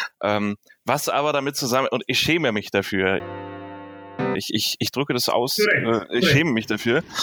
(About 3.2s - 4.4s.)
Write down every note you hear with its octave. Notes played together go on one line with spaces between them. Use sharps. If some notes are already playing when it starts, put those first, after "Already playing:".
Already playing: G2 F3 C4
C3 G3 B3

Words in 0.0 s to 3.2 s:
Ähm, was aber damit zusammen, und ich schäme mich dafür.